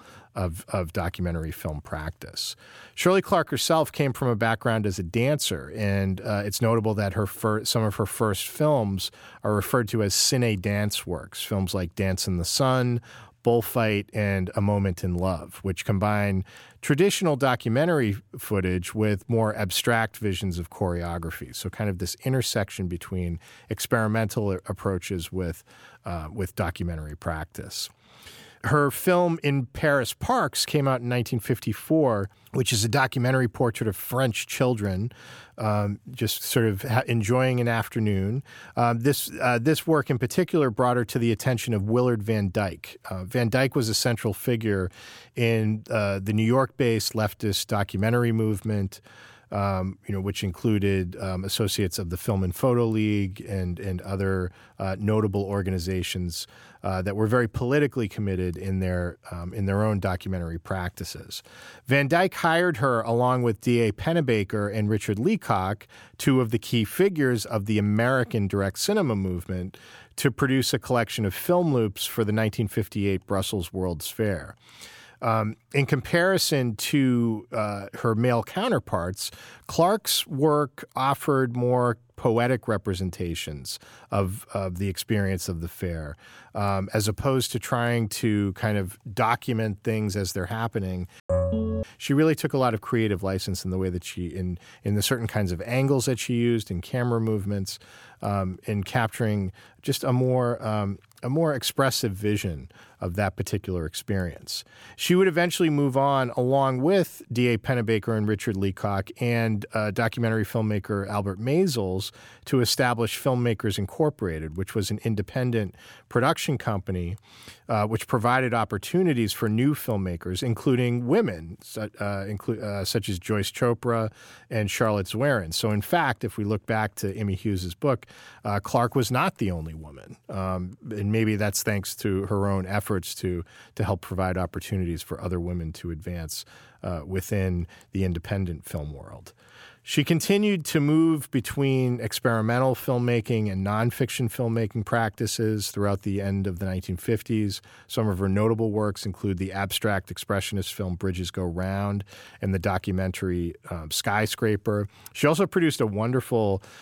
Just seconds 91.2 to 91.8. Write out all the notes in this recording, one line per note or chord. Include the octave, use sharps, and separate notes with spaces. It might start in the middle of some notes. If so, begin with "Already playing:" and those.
F2 C#5
A3